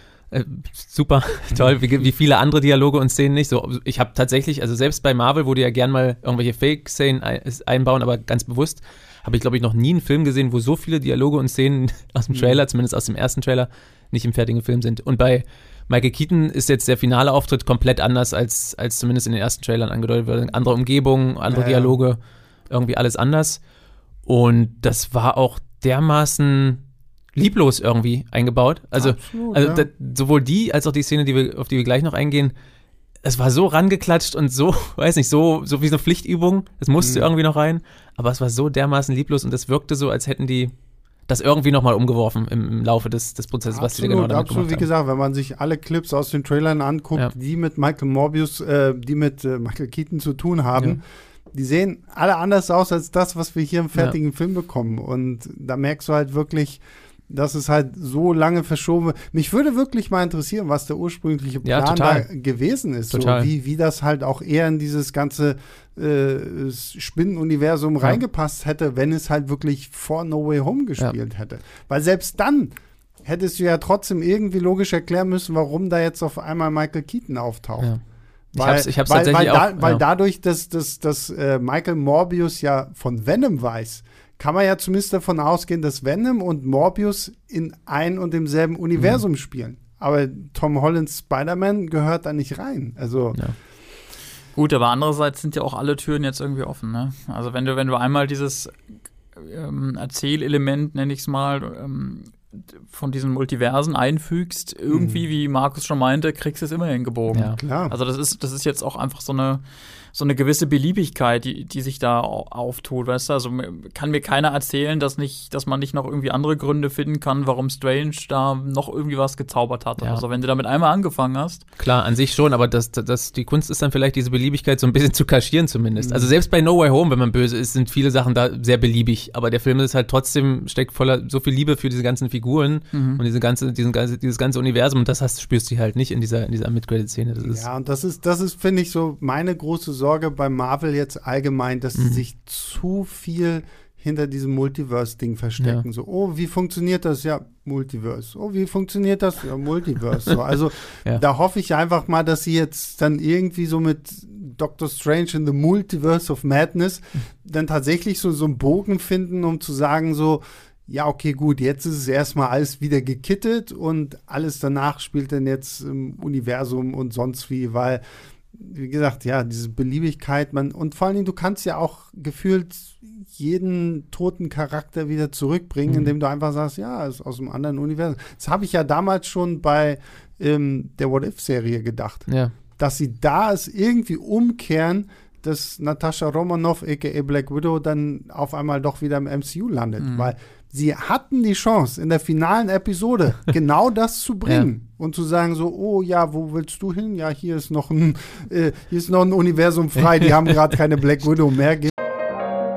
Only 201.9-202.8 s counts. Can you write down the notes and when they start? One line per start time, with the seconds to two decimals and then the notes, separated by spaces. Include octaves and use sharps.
201.98 A#3 C5 D#5
202.19 C5 D#5
202.29 C2
202.35 G5
202.39 C#5 F5
202.60 A#3